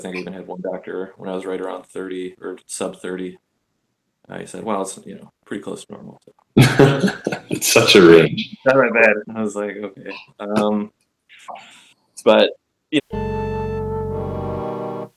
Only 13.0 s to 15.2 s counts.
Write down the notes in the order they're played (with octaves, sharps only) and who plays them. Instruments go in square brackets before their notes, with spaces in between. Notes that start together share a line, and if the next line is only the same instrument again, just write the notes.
[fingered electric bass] F#1 G#3 [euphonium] A4 [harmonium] A5
[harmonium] B2 D#3 G3